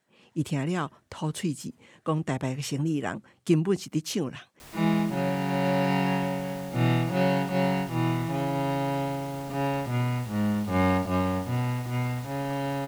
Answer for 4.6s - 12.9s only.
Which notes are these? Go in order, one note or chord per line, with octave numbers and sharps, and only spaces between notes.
E3 G#3
C#3 F#3
B2 E3
C#3 F#3
C#3 F#3
B2 E3
C#3
C#3
B2
G#2
F#2
F#2
B2
B2
C#3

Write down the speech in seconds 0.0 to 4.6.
伊听了吐喙舌，讲台北个生意人根本是伫抢人，